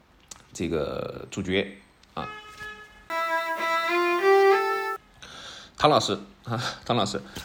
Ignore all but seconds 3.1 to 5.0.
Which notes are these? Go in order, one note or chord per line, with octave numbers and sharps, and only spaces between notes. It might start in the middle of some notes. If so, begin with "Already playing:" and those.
Already playing: E4
E4
F4
G4
A4